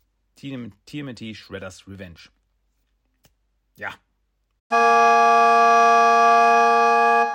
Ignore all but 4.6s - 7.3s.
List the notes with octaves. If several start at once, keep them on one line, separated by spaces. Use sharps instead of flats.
A#3 G#5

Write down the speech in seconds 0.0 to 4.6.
TMT Shredder's Revenge. Ja.